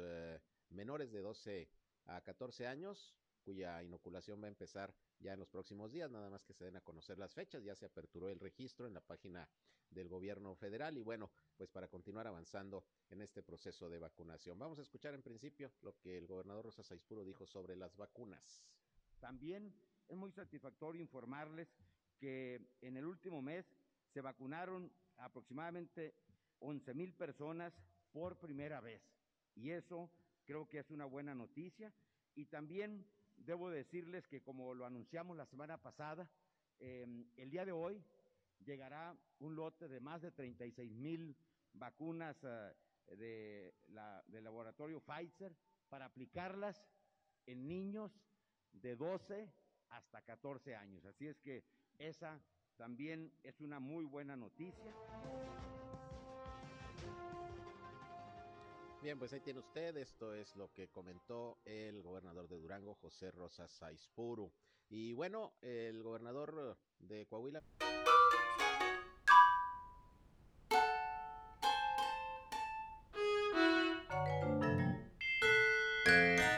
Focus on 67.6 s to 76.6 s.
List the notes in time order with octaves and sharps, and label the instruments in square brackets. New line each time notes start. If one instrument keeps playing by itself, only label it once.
[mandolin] D#4 F#4 D#5
B4 D6 E6 F6
F4 D5
C#4 G#4 F#5 G#5
F#4 C#5 F#5 D#6
[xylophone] B5 C#6 D6 G6 G#6
[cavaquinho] A4 F#5
C5 G#5 A5
C5 A5
A5
[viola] G#4
E4 F#4
[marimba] F#2 D3 C#5 F#5 C#6
B4 C#5 G#5
A3 D4 F4 C5
G2 C3 F3 A4 E5 A#6
F3 G3 A#3 A#6
[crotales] C7 E7 G7
[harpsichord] A4 [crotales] F#6 B6 C7
[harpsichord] F2 [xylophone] F#6 G#6 [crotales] A#6 D7
[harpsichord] D#4 F#5 A#5 [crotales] F#6 G6 A6 [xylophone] C7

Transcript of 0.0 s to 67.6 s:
eh, menores de 12 a 14 años, cuya inoculación va a empezar ya en los próximos días, nada más que se den a conocer las fechas, ya se aperturó el registro en la página del gobierno federal y bueno, pues para continuar avanzando en este proceso de vacunación. Vamos a escuchar en principio lo que el gobernador Rosa Saispuro dijo sobre las vacunas. También es muy satisfactorio informarles que en el último mes se vacunaron aproximadamente 11 mil personas por primera vez y eso creo que es una buena noticia. Y también debo decirles que como lo anunciamos la semana pasada, em, el día de hoy llegará un lote de más de 36 mil vacunas uh, de la, del laboratorio Pfizer para aplicarlas en niños de 12 hasta 14 años. Así es que esa también es una muy buena noticia. Bien, pues ahí tiene usted, esto es lo que comentó el gobernador de Durango, José Rosa Saizpuru. Y bueno, el gobernador de Coahuila,